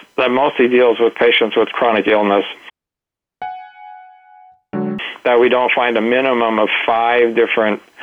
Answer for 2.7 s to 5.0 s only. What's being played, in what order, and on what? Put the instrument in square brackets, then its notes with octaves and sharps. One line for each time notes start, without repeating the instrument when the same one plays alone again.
[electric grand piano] F#5 G#5
[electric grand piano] D3 F#3 F#4 [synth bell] G#3